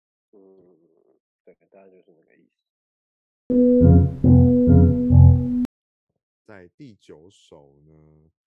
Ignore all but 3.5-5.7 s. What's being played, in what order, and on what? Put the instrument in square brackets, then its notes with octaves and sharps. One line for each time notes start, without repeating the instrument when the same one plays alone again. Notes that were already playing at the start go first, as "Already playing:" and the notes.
Already playing: [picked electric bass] B3
F2 C#3
F1 B3
F2 C#3
F1